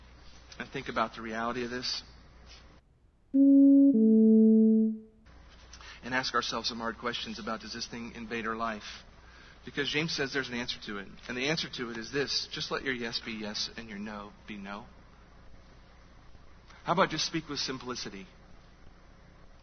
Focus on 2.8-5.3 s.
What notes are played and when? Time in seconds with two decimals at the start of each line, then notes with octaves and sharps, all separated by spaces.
3.34 C#4
3.94 A3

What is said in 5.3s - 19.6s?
and ask ourselves some hard questions about does this thing invade our life? Because James says there's an answer to it. And the answer to it is this just let your yes be yes and your no be no. How about just speak with simplicity?